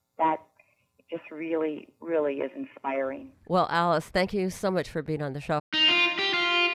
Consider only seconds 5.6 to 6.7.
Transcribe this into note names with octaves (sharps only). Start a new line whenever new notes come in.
D#4
F4
G4
F4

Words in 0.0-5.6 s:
that just really, really is inspiring. Well, Alice, thank you so much for being on the show.